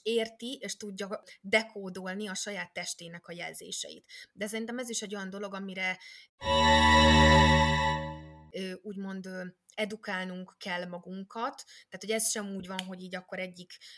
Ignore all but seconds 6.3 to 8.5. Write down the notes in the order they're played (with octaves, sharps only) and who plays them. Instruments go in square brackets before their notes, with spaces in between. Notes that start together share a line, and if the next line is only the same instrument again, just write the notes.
[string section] D#2 C#5 A5 B5 A#6